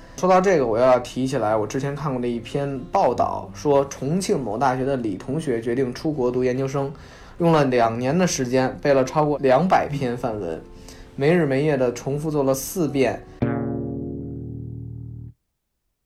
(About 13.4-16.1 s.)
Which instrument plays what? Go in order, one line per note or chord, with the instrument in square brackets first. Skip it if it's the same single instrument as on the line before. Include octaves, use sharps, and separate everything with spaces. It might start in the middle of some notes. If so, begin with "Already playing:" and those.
[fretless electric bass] D#1 A#2 C#3